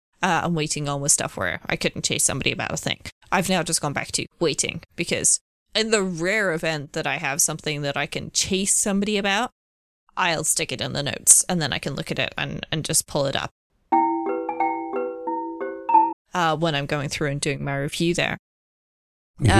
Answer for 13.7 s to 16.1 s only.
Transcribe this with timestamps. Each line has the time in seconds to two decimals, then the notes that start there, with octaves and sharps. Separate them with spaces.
13.92 E4 G5
14.26 G4 B4
14.49 G#5
14.60 E4 G5
14.93 G4 B4
15.27 E4
15.60 G4 C5
15.89 A#5
15.94 E4 A5